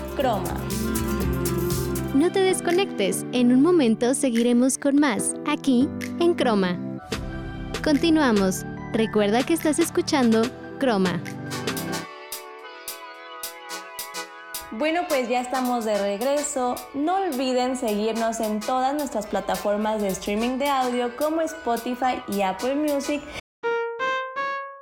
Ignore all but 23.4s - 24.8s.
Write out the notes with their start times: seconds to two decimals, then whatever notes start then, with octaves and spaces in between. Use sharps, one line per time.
23.64 A#4
24.00 C5
24.37 C#5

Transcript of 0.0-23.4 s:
Croma. No te desconectes, en un momento seguiremos con más, aquí en Croma. Continuamos. Recuerda que estás escuchando Croma. Bueno, pues ya estamos de regreso. No olviden seguirnos en todas nuestras plataformas de streaming de audio como Spotify y Apple Music,